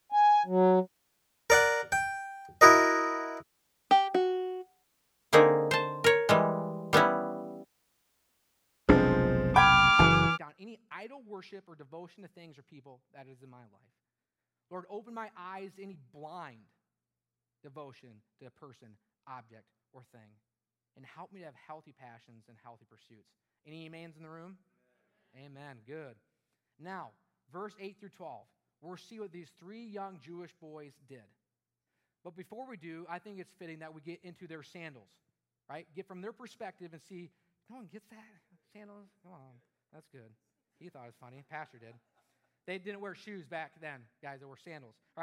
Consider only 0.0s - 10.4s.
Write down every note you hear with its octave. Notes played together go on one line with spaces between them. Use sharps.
G#5
F#3
A#4 D5 F#5
G5
E4 F#4 A#4 D#5
G4
F#4
D3 A#3 C4 D#4 G#4 A#4
C5 A5
A#4 C#5
E3 G3 G#3
G3 B3 C#4 E4
F1 B1 F3 G#3 C4 D4
G5 B5 D6 F6 G#6
F#1 E3